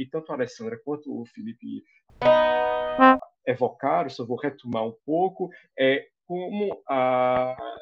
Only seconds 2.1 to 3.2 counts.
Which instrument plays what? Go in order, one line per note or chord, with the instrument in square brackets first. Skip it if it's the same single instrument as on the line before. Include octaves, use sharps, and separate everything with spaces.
[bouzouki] B3 D#4
[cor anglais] C4